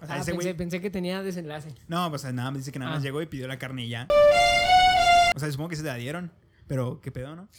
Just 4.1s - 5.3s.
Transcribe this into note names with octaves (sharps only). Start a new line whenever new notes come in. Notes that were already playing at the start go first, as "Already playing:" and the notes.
Already playing: D5
F5
F#5
F5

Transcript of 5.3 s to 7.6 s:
O sea, supongo que se la dieron. Pero qué pedo, ¿no?